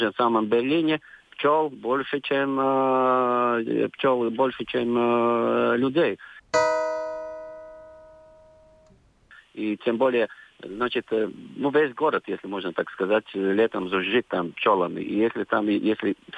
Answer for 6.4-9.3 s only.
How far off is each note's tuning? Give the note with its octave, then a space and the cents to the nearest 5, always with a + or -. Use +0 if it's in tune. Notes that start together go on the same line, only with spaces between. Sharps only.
D#4 +20 B4 +0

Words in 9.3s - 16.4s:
И тем более значит, э, ну, весь город, если можно так сказать, летом зажжит там пчелами. И если там, если,